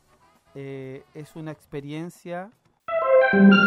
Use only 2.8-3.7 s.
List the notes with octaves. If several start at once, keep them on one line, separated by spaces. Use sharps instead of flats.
E5
C5
G5
G3
F6